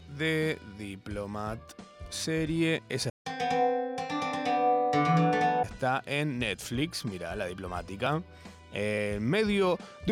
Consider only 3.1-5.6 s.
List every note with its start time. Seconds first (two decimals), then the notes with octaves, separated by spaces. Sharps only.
3.26 C4
3.40 B3
3.50 C4
3.98 C4
4.10 D4
4.22 C4
4.33 C4
4.45 B3
4.93 D3
5.05 E3
5.17 F#3
5.33 A3
5.41 B3